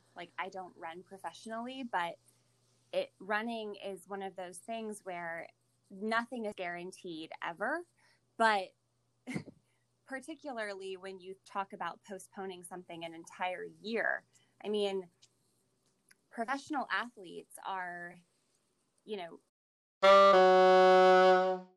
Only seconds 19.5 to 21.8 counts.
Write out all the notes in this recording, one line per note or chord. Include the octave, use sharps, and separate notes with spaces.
G3
F#3